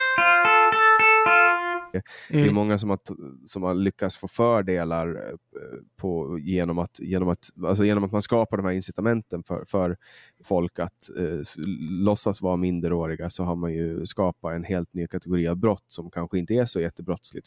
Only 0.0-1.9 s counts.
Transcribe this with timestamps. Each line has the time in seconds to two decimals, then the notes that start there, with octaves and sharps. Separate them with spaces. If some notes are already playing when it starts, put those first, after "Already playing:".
Already playing: C5
0.18 F4
0.45 A4
0.72 A4
0.99 A4
1.26 F4